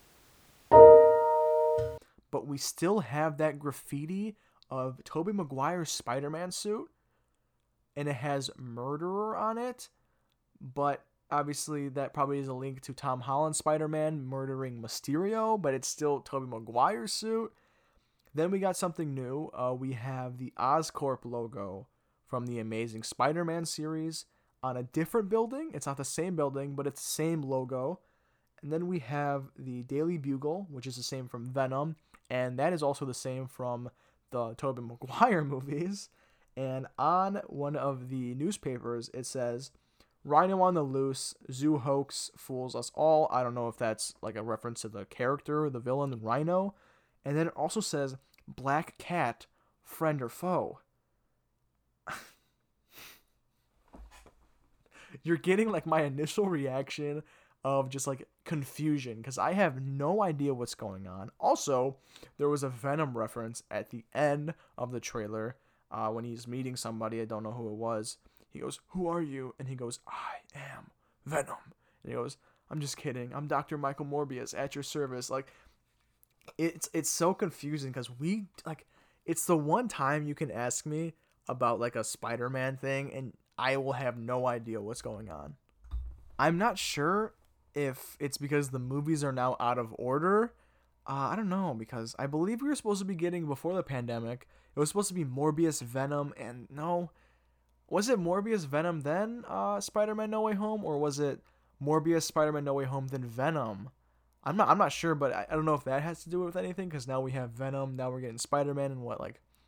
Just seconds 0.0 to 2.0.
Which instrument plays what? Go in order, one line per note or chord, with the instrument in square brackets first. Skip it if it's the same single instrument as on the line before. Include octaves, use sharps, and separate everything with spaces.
[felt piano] A#4 D#5 A#5